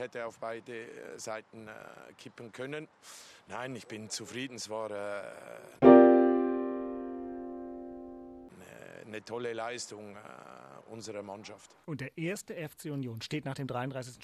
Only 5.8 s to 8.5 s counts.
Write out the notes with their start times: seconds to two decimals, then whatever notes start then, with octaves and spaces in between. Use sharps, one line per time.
5.82 C4 F4 G4 A#4 D5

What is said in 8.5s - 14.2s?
eine, tolle Leistung unserer Mannschaft. Und der erste FC Union steht nach dem 33.